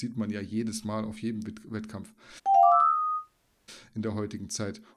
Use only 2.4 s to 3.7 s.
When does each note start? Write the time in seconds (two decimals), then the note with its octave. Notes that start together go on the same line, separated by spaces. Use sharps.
2.46 G5
2.54 F5
2.63 D6
2.72 E6
2.80 D#6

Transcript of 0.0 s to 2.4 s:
Sieht man ja jedes Mal auf jedem Wettkampf